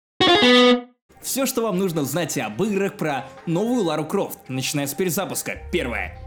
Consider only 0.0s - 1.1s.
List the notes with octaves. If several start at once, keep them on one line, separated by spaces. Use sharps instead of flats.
F#4
F4
G#4
B3